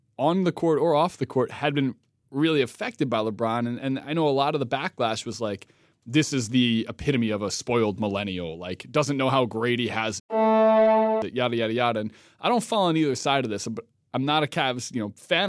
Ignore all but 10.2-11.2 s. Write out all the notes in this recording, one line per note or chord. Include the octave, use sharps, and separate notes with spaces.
A3